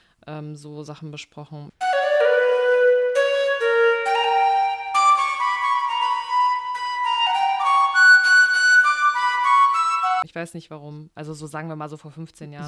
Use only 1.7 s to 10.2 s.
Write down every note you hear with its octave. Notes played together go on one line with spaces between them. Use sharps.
F#5
C#5
D5
A#4
B4
C#5
A#4
G5
A#5
G5
D6
C#6
B5
C#6
B5
A#5
B5
B5
A#5
F#5
G5
D6
C#6
F#6
F#6
F#6
D6
B5
C#6
E6
F#5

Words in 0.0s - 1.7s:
ähm, so Sachen besprochen.